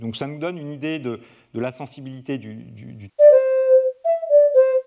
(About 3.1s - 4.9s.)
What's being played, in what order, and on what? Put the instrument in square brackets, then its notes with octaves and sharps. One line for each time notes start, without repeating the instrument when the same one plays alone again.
[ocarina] D5
C5
E5
D5
C5